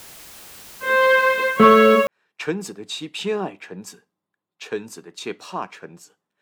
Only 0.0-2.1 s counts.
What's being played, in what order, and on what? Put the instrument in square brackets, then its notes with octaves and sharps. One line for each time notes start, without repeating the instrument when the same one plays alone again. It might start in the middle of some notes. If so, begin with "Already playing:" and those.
[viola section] C5
[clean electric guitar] A3 [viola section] C#5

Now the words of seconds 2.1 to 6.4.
臣子的妻偏爱臣子，臣子的妾怕臣子，